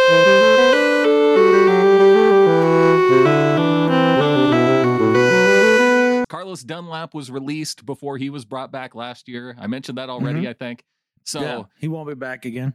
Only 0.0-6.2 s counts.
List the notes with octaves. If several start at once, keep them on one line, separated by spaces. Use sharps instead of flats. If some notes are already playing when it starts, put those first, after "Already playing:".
Already playing: C5
E3
G3
A3
B3
D4 B4
A4
G3 F#4
G3
F#3 G4
G3
G3
A3
G3
E3
F#4
C3
D3 E4
E3 D4
C4
C3
D3 D4
C3
C3
B2 E4
C3
B2 F#4
A2
B2 B4
F#3
G3
A3
B3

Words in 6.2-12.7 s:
Carlos Dunlap was released before he was brought back last year. I mentioned that already, Mhm. I think. So, yeah, he won't be back again.